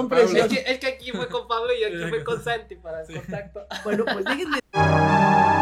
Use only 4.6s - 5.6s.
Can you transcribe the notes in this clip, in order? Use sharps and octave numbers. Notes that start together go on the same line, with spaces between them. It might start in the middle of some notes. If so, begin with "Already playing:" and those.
F#2 D#3 G3 G#5
A5